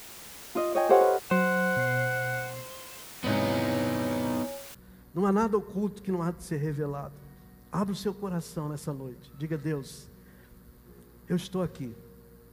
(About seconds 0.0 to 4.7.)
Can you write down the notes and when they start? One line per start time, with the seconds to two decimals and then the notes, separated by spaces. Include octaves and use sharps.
0.55 F4 D#5
0.75 C#5 D#5 G5 G#5
0.89 G4 A4 C5 C#5 F5 F#5
1.01 B4
1.31 F#3 C5 F#5
1.77 B2 C7
3.24 E2 G#2 C3 B3 D#4 C#5 G#5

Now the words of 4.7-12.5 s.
Não há nada oculto que não há de ser revelado. Abra o seu coração nessa noite. Diga, Deus, eu estou aqui